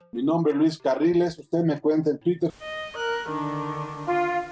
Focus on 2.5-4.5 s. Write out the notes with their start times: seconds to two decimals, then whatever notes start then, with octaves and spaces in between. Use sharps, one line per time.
2.61 D#5
2.95 A#4 F#6
3.28 D3 D#3 D4
4.06 F4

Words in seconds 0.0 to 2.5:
Mi nombre es Luis Carriles. Usted me cuenta en Twitter